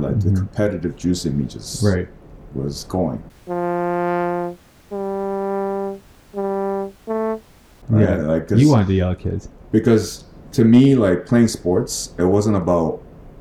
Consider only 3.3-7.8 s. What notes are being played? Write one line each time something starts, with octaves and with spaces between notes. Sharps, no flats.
F3
G3
G3
A3